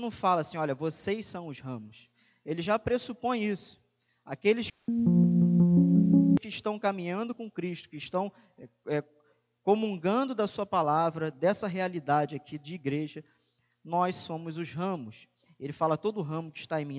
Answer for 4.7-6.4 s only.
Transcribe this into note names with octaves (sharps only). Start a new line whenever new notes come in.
A#3
F3
F3
F3
F3
C#4
G#3
C#4